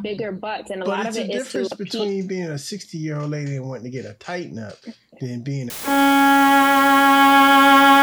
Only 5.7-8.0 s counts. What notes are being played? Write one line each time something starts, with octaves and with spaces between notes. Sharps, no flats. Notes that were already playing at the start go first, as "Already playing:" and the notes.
C#4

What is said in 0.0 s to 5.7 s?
bigger butts, and a But lot of it is to difference appeal- between being a 60 year old lady and wanting to get a tighten up than being